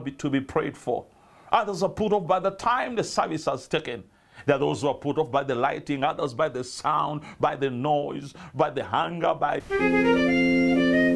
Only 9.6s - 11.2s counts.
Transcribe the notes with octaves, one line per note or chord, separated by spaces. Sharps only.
G4
F2 G#4
G#4
A#4
D5
F5
F2 D5
D#5